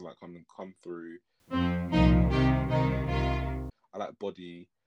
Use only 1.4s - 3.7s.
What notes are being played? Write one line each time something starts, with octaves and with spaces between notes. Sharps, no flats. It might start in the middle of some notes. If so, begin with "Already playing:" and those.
F2 F3 C4
C2 A#2 F3 D#4
C2 C3 D#3 G4
C2 C3 D#3 D#4
C2 C3 D#3 F4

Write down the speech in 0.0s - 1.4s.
I like come come through.